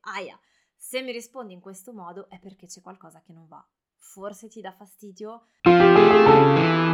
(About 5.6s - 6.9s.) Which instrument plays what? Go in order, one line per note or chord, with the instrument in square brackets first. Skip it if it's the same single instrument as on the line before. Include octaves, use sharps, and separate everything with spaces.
[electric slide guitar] F3 [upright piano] F4
[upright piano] G4
[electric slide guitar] A3 [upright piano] G#4
[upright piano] G#4
[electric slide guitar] C#3 [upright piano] A4
[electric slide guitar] E3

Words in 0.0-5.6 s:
Aia, se mi rispondi in questo modo è perché c'è qualcosa che non va. Forse ti dà fastidio